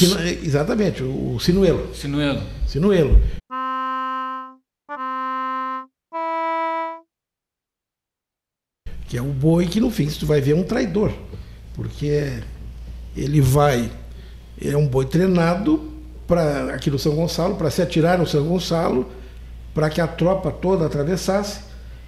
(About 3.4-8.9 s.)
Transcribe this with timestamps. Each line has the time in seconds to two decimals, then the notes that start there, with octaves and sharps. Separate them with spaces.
3.52 C4
4.89 D4
4.97 C4
6.14 E4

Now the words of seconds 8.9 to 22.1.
Que é o boi que no fim tu vai ver é um traidor. Porque ele vai é um boi treinado para aqui no São Gonçalo, para se atirar no São Gonçalo, para que a tropa toda atravessasse.